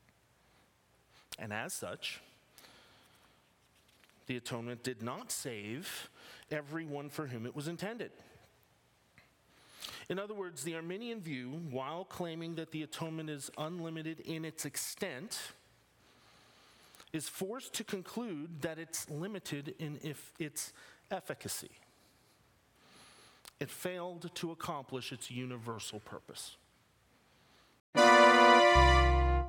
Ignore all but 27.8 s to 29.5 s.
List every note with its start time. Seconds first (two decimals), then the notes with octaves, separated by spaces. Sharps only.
27.97 A#3 B3 F4 B4 D5 B5
28.75 C2 D#3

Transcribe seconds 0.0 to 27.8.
And as such, the atonement did not save everyone for whom it was intended. In other words, the Arminian view, while claiming that the atonement is unlimited in its extent, is forced to conclude that it's limited in its efficacy. It failed to accomplish its universal purpose.